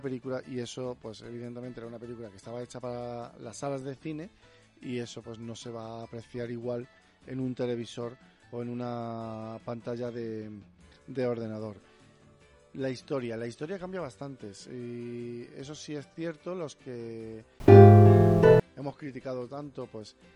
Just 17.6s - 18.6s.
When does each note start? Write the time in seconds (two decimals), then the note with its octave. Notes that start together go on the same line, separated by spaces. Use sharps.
17.68 G#2 F4 G4
18.05 E3
18.43 B2 A4 B4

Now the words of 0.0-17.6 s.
película y eso pues evidentemente era una película que estaba hecha para las salas de cine y eso pues no se va a apreciar igual en un televisor o en una pantalla de, de ordenador. La historia, la historia cambia bastante y eso sí es cierto, los que